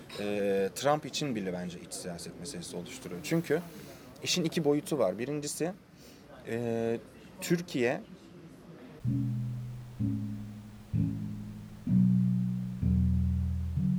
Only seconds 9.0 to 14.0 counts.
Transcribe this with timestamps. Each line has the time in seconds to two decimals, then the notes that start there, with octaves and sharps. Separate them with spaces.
9.04 B2 G#3 C#4
10.00 A2 G#3 C#4
10.93 A2 E3 G#3 C#4
11.87 B2 F#3 B3
12.81 E2 B2 F#3 B3
13.77 C#3 F#3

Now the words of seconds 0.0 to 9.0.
e, Trump için bile bence iç siyaset meselesi oluşturuyor. Çünkü işin iki boyutu var. Birincisi e, Türkiye